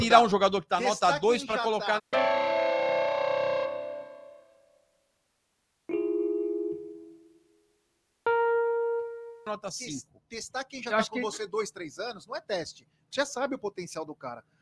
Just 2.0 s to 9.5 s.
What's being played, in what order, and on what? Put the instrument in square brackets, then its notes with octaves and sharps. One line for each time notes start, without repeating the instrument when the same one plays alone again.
[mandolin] C4 D4 E4 [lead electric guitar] C5 C#5
[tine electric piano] E4 F4 G#4
A#4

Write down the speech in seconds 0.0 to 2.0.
tirar um jogador que tá testar nota 2 para colocar tá.